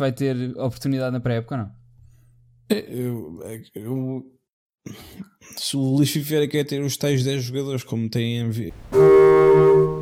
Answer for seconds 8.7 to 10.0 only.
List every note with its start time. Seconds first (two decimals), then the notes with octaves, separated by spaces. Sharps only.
8.94 D#3 G4